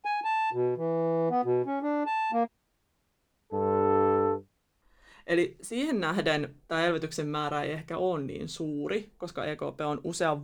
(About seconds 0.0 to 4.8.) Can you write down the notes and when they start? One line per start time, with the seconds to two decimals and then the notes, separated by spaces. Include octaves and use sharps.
0.05 G#5
0.24 A5
0.52 B2
0.77 E3
1.30 B3
1.44 B2
1.66 C#4
1.82 D4
2.06 A5
2.32 A#3
3.52 G2 A4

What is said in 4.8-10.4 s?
Eli siihen nähden tämä elvytyksen määrä ei ehkä ole niin suuri, koska EKP on usean